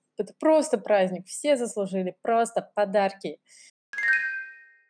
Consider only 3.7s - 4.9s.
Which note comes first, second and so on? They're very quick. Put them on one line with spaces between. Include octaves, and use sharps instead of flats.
G#6 C7 A#6 G6 D#7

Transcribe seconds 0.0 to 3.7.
это просто праздник, все заслужили просто подарки